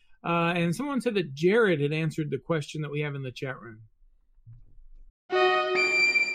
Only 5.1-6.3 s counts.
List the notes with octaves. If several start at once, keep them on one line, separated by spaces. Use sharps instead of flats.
F#4 D#5
D7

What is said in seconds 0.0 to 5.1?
Uh, and someone said that Jared had answered the question that we have in the chat room.